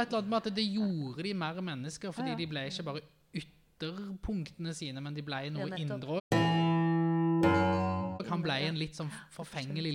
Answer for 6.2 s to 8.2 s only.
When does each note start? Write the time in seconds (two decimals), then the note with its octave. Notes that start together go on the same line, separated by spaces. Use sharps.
6.32 E3
7.43 F#2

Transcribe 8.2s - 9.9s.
òg. Han ble en litt sånn forfengelig,